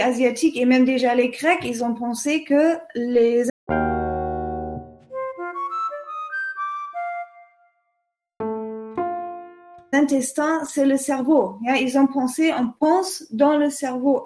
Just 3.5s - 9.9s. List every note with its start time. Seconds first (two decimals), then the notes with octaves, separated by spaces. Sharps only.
3.69 D#2 F#4 F5 G5
5.11 C5
5.37 F4
5.54 C#6
5.70 E6
5.91 D5
6.06 D#6
6.31 G6
6.56 D6
6.94 F5
8.40 A3
8.97 F4